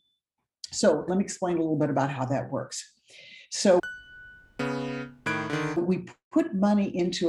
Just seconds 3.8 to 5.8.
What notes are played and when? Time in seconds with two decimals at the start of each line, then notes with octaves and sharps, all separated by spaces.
3.83 F#6
4.59 C#3 B3
5.26 A2 D#3 B5 F#6 G#6 D7
5.50 D3 D#3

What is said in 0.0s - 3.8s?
So, let me explain a little bit about how that works. So,